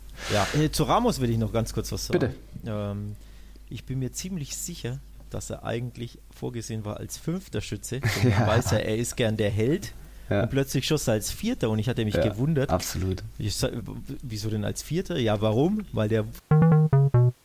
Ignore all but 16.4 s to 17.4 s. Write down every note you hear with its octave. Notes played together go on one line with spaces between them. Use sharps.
D#3
E3
D#3
C#3
B2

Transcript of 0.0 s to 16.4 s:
ja. Äh, zu Ramos will ich noch ganz kurz was sagen. Bitte. Ähm, ich bin mir ziemlich sicher, dass er eigentlich vorgesehen war als fünfter Schütze. Ja. weiß ja, er ist gern der Held ja. Und plötzlich schoss er als Vierter und ich hatte mich ja, gewundert. Absolut. Ich, wieso denn als Vierter? Ja, warum? Weil der